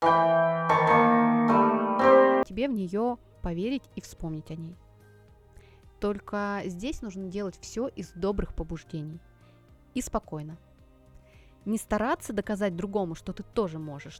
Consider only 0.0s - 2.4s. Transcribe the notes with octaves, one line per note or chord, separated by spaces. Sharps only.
E3 G5
D#3 A5 C#6
D#3 A#3
G3 A3
C4 G4 C5